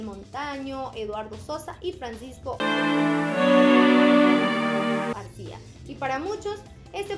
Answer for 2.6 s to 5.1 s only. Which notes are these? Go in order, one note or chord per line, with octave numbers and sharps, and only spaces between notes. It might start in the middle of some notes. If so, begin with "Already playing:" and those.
Already playing: E3 A3 D4 C5
F#3 B3 D4 C#5
D5
D#3 G3 A#3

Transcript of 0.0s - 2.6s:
Montaño, Eduardo Sosa y Francisco